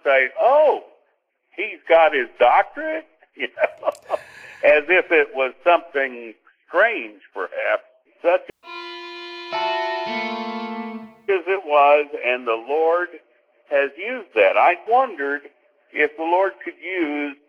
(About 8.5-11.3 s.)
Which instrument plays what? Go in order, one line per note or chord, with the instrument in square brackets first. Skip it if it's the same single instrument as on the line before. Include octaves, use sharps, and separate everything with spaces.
[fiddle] F4 B5
[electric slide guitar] F#4 [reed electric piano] E5 A5
[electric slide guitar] A3 [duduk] A#3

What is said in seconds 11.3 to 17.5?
as it was. And the Lord has used that. I wondered if the Lord could use